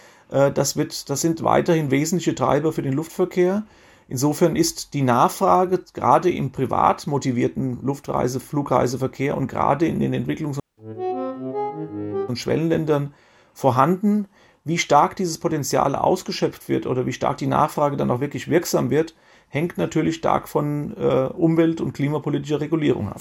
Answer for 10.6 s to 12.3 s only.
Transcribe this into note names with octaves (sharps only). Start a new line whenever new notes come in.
A2
F#4
C4
C3
G#4
D#3
G#2
G4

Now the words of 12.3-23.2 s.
und Schwellenländern vorhanden. Wie stark dieses Potenzial ausgeschöpft wird oder wie stark die Nachfrage dann auch wirklich wirksam wird, hängt natürlich stark von äh, umwelt- und klimapolitischer Regulierung ab.